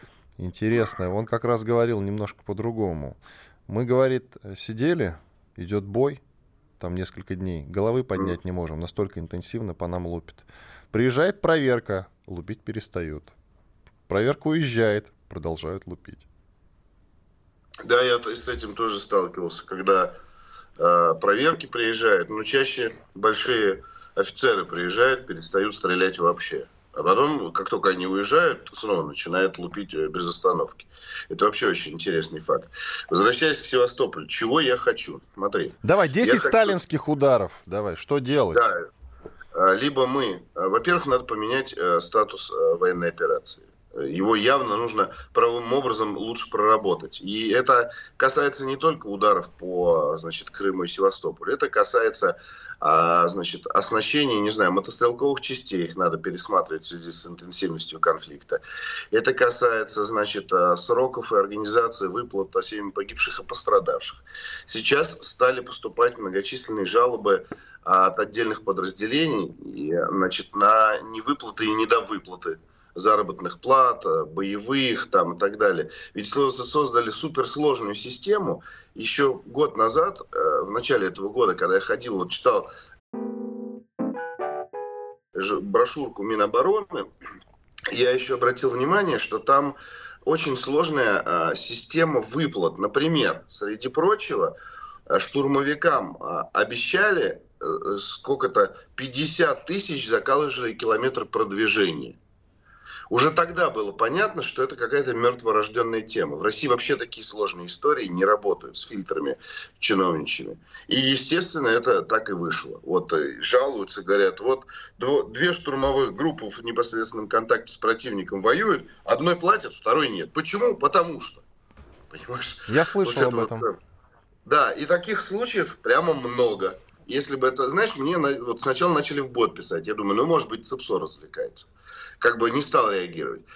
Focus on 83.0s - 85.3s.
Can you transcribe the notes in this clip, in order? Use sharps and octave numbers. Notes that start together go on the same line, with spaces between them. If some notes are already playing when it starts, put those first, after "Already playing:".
A3 B3 G4 A#4 B4
F#3 A3 A#3 C4 D4 D#4
B4 G#5 F#6
F#4 A4 D5 E5 F#5 G5
G#4 B4 G#5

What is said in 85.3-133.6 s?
брошюрку Минобороны, я еще обратил внимание, что там очень сложная э, система выплат. Например, среди прочего, штурмовикам обещали сколько-то 50 тысяч за каждый километр продвижения. Уже тогда было понятно, что это какая-то мертворожденная тема. В России вообще такие сложные истории не работают с фильтрами чиновничьими. И, естественно, это так и вышло. Вот э, жалуются, говорят, вот две штурмовых группы в непосредственном контакте с противником воюют, одной платят, второй нет. Почему? Потому что. Понимаешь? Я слышал вот об этом. Вот, да, и таких случаев прямо много. Если бы это, знаешь, мне вот сначала начали в бот писать. Я думаю, ну, может быть, ЦИПСО развлекается как бы не стал реагировать.